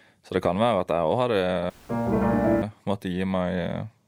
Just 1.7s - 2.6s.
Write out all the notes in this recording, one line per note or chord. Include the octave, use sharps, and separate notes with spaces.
A#2 A#3
C2
A3
A#2 A#3
D4
E4